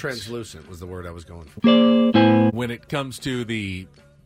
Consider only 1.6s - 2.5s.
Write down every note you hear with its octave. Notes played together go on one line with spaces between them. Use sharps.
A#3 G#4 C5 D5
A2 B3 E4 C5 G#5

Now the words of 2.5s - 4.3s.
when it comes to the